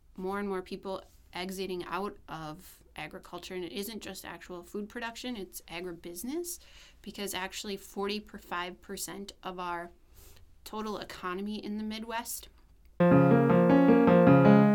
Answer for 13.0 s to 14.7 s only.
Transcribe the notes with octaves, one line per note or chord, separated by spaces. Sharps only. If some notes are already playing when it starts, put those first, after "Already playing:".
Already playing: F3
C#3
A#3
F3
C#4
A#3
F3
C#3
G#3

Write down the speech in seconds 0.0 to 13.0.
more and more people exiting out of agriculture and it isn't just actual food production it's agribusiness because actually 45% of our total economy in the midwest